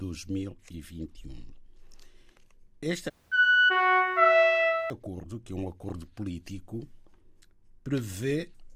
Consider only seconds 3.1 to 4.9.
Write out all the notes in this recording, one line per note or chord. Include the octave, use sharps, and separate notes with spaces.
F#6
F#4
E5